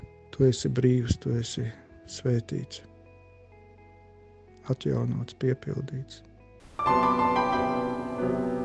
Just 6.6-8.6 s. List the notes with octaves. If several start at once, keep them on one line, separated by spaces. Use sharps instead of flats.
D6
C3 F#3 B3 A5 C6
B5 D6
A5 C6
G5 B5
C3 F#3 B3 G5 B5
C3 F#3 B3